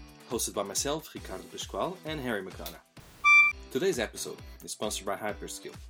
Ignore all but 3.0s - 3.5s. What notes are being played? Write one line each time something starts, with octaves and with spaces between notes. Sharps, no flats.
D6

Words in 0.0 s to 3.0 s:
Hosted by myself, Ricardo Pascual, and Harry McDonough.